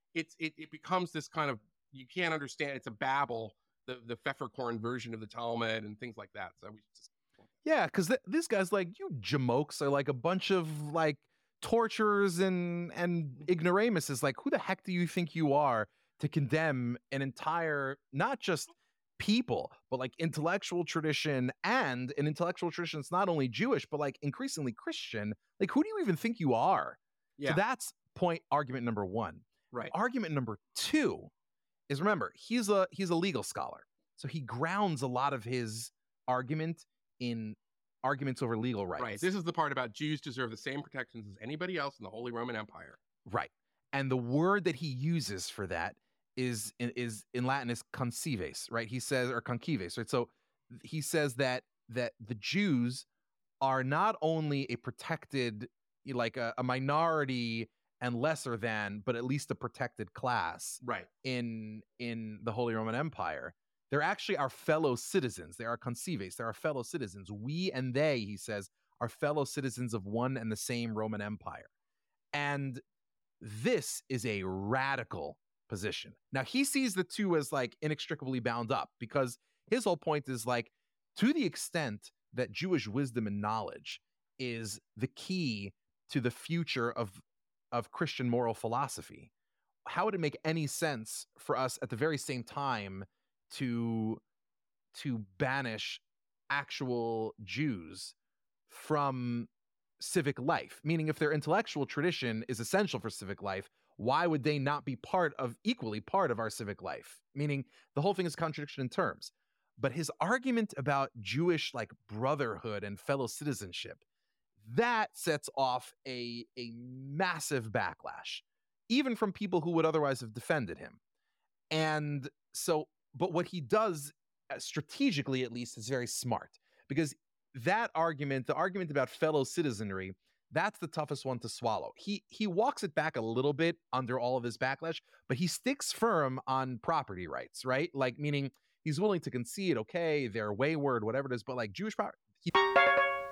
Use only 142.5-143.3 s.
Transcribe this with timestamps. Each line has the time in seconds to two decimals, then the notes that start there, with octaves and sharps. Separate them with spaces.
142.55 G4 A#5 C#6
142.76 C#5 F5
142.87 C#5
142.97 C#5